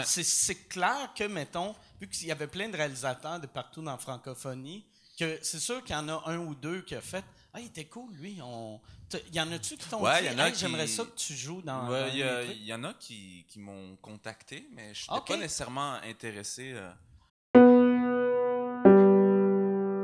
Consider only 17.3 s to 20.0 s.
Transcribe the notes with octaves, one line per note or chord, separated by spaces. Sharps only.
B3
G3